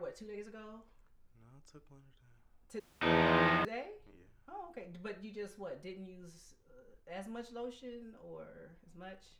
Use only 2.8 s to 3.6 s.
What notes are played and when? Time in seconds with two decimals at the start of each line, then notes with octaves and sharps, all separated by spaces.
3.02 E2 F3 D#4